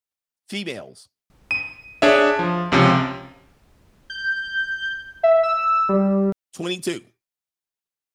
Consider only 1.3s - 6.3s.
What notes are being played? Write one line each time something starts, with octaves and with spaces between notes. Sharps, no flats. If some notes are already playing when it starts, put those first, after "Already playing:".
D#7
D4 G#4 C#5 E5
F3
C#2 C3 F3 C#4
G6
E5
E6
G3